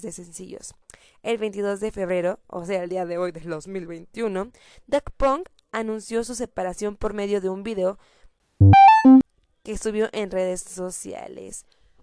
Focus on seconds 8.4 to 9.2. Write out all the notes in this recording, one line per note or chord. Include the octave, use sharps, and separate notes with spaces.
G2
G5
A5
C4